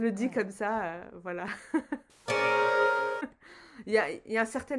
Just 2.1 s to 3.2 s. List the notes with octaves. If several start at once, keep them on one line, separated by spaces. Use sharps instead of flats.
C#4 G#4 A#4 C5 D5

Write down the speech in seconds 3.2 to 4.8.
il, y a, il y a un certain